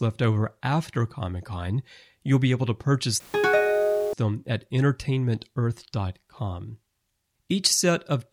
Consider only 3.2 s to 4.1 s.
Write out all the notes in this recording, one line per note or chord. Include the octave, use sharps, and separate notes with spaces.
G#4
F#4
D#5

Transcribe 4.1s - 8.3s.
them at entertainmentearth.com. Each set of